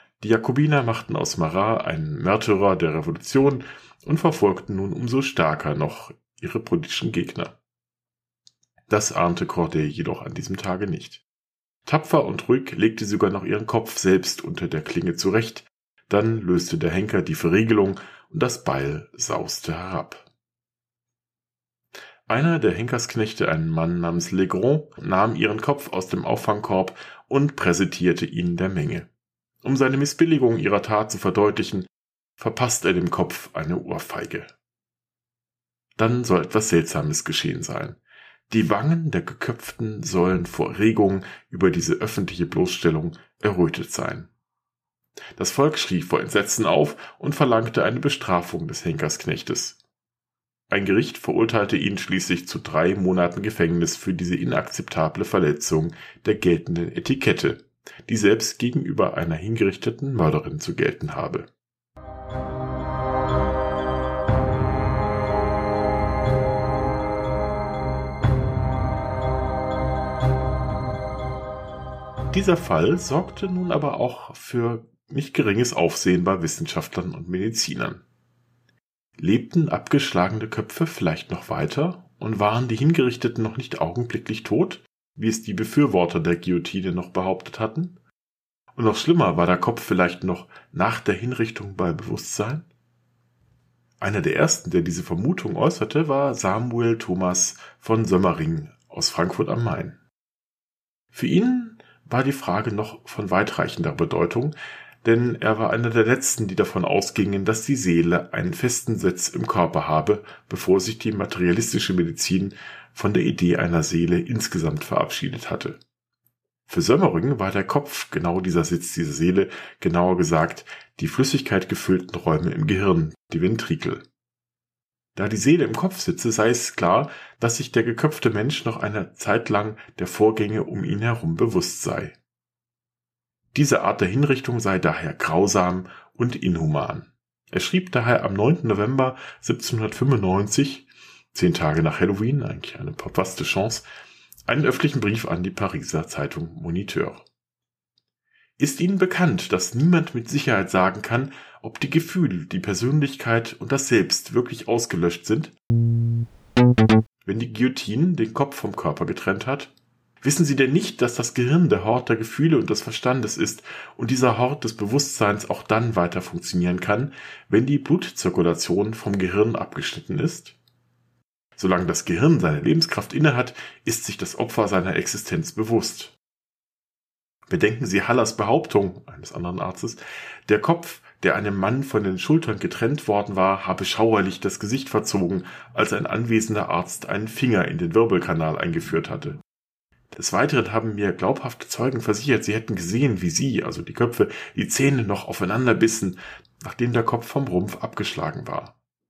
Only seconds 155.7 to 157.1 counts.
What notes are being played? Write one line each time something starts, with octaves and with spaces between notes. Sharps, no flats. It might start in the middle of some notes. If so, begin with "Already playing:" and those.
Already playing: A#2
B2
A2
A2